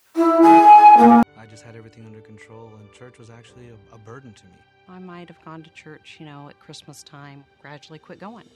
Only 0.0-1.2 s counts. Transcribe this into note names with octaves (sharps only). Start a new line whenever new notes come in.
E4
G#5
A#3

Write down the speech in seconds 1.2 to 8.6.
I just had everything under control, and church was actually a, a burden to me. I might have gone to church, you know, at Christmas time, gradually quit going.